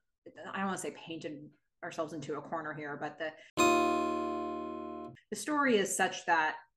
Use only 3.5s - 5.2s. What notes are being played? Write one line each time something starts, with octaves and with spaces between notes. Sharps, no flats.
D#2 F4 D#6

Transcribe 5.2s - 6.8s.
the story is such that